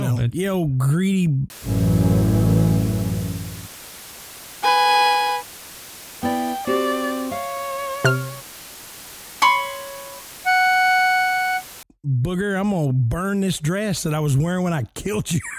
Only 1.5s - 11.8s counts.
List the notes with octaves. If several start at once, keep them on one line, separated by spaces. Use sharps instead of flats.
A1 F#2 E3
B4 G#5
B3 E4 D5 G5
C4 F#4 G4 D5
C#5 F5
C3 F6
C#5 B5 C6
F#5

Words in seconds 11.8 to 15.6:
booger, I'm gonna burn this dress that I was wearing when I killed you.